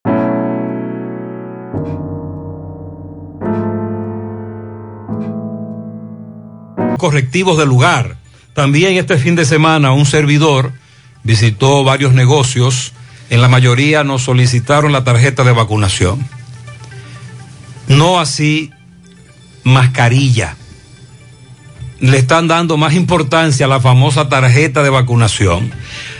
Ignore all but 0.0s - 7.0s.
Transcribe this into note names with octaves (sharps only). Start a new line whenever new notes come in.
B2 F#3 A3 C#4 E4
G1 F#2 D#3
G#2 F3 A3
A2 E3 G#3
A#2 F#3 B3 D#4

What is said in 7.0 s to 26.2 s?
correctivos del lugar. También este fin de semana un servidor visitó varios negocios. En la mayoría nos solicitaron la tarjeta de vacunación. No así mascarilla. Le están dando más importancia a la famosa tarjeta de vacunación.